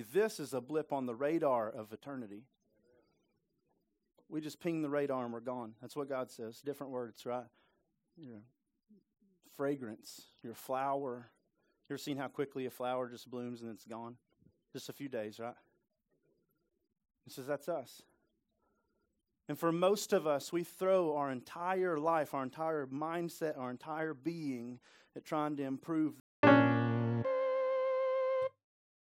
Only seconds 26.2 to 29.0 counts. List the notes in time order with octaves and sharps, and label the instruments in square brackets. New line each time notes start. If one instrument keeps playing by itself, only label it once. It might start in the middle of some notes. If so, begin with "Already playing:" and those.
[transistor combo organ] A#2 [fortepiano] C#4 D4
[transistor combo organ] C5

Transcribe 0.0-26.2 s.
this is a blip on the radar of eternity. We just ping the radar and we're gone. That's what God says. Different words, right? Your fragrance, your flower. You ever seen how quickly a flower just blooms and it's gone? Just a few days, right? He says, That's us. And for most of us, we throw our entire life, our entire mindset, our entire being at trying to improve